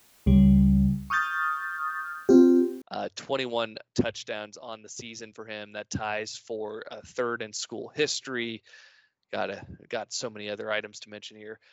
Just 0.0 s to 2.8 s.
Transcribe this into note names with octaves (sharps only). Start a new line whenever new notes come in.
C#2 C#3 G3
C#6 D#6 F6 G6 A6
C4 F4 G4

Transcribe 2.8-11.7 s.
21 touchdowns on the season for him. That ties for third in school history got a, got so many other items to mention here.